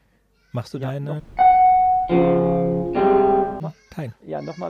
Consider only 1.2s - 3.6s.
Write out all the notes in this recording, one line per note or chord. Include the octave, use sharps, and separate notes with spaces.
F#5
C#3 F3
C3 G3 G#3